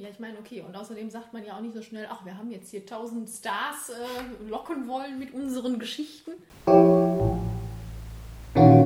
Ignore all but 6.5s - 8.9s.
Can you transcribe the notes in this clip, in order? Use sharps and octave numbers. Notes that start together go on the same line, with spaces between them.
F3 E4 G4 C#5
A1
A#2 D#3 E3 C#4 F4 F#4